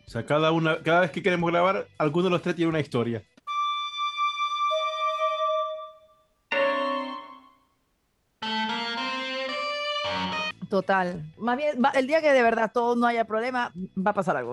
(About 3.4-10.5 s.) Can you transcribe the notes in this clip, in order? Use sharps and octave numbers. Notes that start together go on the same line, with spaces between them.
D6
D#5
C4 D4 C#5 E5 A#5 C6 C#6
A3
A#3
C4
D5
F#2
D#5